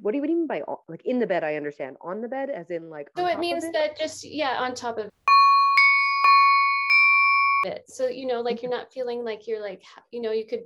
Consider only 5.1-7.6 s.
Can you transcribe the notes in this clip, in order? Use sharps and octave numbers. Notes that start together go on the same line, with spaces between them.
C#6
C#7
C#6
D7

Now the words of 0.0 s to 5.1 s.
What do you, what do you mean by like in the bed? I understand on the bed as in like. So it means it? that just, yeah, on top of